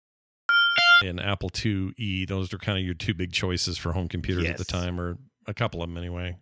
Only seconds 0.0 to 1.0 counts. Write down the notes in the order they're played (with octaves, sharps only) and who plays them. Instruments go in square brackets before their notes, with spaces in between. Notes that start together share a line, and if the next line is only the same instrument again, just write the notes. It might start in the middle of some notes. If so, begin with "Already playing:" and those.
[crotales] F6
[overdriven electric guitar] F5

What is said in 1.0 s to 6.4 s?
an Apple IIe. Those were kind of your two big choices for home computers at the time, or a couple of them anyway.